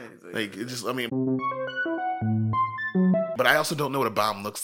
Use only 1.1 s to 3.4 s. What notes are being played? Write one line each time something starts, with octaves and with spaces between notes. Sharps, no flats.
C3
C3
C#6
C5
F#6
E4
F#5
A2
C6
A6
F#3
E5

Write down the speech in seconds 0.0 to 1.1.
didn't- Like it just, I mean,